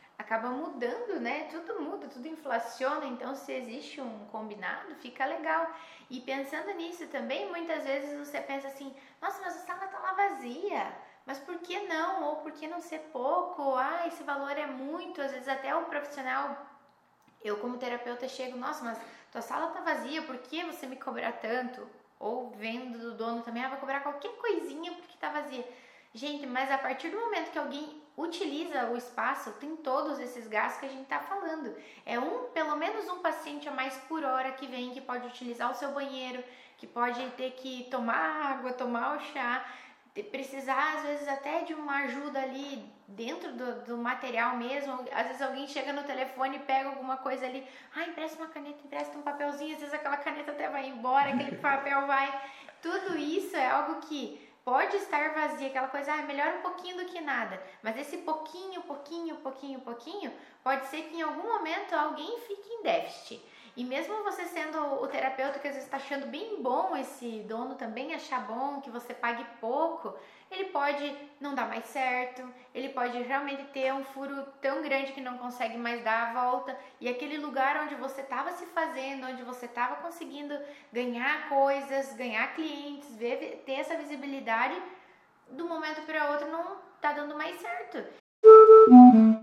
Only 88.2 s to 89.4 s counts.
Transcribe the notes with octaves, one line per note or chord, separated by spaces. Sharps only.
A4
A4
B3
A3